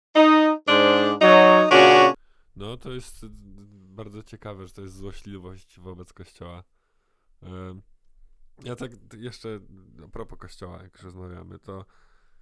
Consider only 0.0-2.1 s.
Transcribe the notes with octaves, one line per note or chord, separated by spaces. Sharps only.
D#4
G#2 D4 C5
F#3 D#4 C#5
A#2 C#3 C#4 D4 F#4